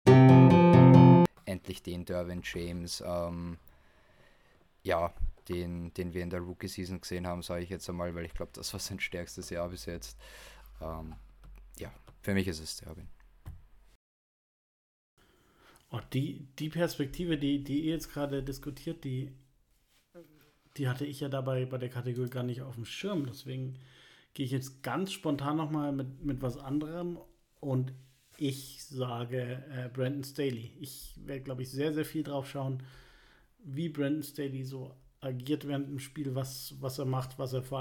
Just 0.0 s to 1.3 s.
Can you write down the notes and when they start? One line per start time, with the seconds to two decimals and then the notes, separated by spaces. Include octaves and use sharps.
0.07 C3 G4
0.29 F3
0.50 F3
0.73 C3
0.94 F3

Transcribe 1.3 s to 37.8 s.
endlich den Derwin James, ähm, ja, den, den wir in der Rookie-Season gesehen haben, sage ich jetzt einmal, weil ich glaube, das war sein stärkstes Jahr bis jetzt. Ähm, ja, für mich ist es Derwin. Oh, die, die Perspektive, die, die ihr jetzt gerade diskutiert, die, die hatte ich ja dabei bei der Kategorie gar nicht auf dem Schirm. Deswegen gehe ich jetzt ganz spontan nochmal mit, mit was anderem und ich sage äh, Brandon Staley. Ich werde, glaube ich, sehr, sehr viel drauf schauen, wie Brandon Staley so agiert während dem Spiel, was, was er macht, was er vor